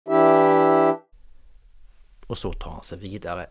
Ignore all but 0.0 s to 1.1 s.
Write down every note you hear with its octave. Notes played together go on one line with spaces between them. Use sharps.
E3 D4 E4 G4 E5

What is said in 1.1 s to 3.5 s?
Och så tar han sig vidare.